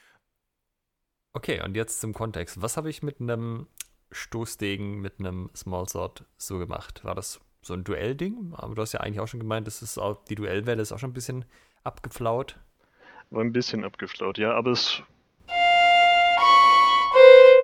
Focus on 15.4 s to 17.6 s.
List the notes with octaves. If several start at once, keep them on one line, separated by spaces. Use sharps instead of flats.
F5
B5 C#6
B4 C5